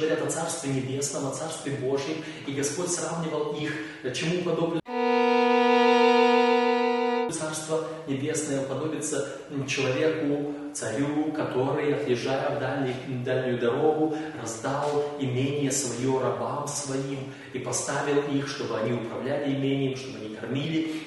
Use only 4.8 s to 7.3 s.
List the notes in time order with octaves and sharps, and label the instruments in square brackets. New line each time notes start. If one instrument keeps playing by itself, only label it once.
[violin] B3 A#4